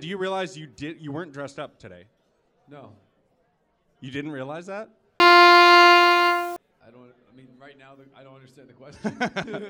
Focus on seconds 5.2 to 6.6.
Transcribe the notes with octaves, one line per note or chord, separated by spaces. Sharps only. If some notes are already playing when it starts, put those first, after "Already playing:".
Already playing: F4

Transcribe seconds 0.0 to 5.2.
why- Do you realize you did? You weren't dressed up today. No, You didn't realize that?